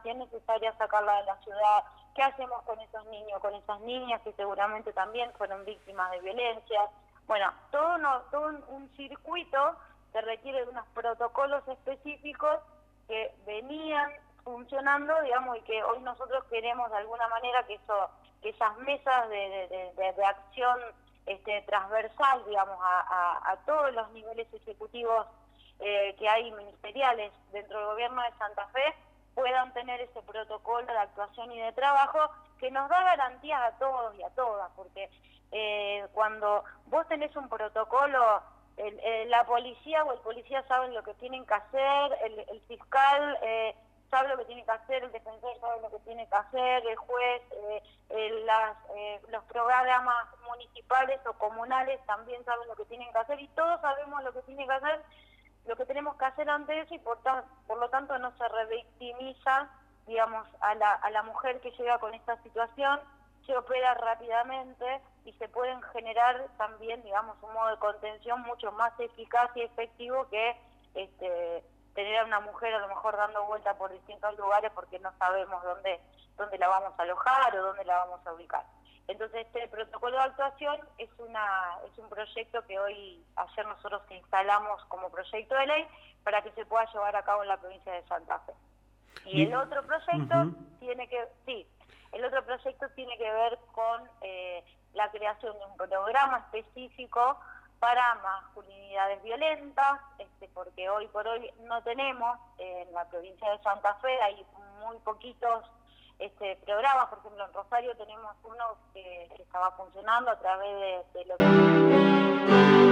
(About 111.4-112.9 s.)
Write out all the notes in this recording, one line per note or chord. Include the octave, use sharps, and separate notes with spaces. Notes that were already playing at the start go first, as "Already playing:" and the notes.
Already playing: E3 G3 D4
G3 C#4
D3 G3 B3 D4 G4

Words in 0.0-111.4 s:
Si es necesaria sacarla de la ciudad. ¿Qué hacemos con esos niños, con esas niñas que seguramente también fueron víctimas de violencia? Bueno, todo, no, todo un circuito que requiere de unos protocolos específicos que venían funcionando, digamos, y que hoy nosotros queremos de alguna manera que eso, que esas mesas de, de, acción este, transversal, digamos, a, todos los niveles ejecutivos eh, que hay ministeriales dentro del gobierno de Santa Fe puedan tener ese protocolo de actuación y de trabajo que nos da garantías a todos y a todas, porque eh, cuando vos tenés un protocolo, la policía o el policía saben lo que tienen que hacer, el, fiscal eh, sabe lo que tiene que hacer, el defensor sabe lo que tiene que hacer, el juez, eh, eh, los programas municipales o comunales también saben lo que tienen que hacer y todos sabemos lo que tiene que hacer, lo que tenemos que hacer ante eso y por, por lo tanto no se revictimiza, digamos, a la, a la mujer que llega con esta situación, se opera rápidamente y se pueden generar también, digamos, un modo de contención mucho más eficaz y efectivo que este, tener a una mujer a lo mejor dando vuelta por distintos lugares porque no sabemos dónde, dónde la vamos a alojar o dónde la vamos a ubicar. Entonces este protocolo de actuación es una es un proyecto que hoy ayer nosotros instalamos como proyecto de ley para que se pueda llevar a cabo en la provincia de Santa Fe. Y el otro proyecto tiene que sí, el otro proyecto tiene que ver con eh, la creación de un programa específico para masculinidades violentas, este, porque hoy por hoy no tenemos en la provincia de Santa Fe, hay muy poquitos este, programas, por ejemplo en Rosario tenemos uno que, estaba funcionando a través de, lo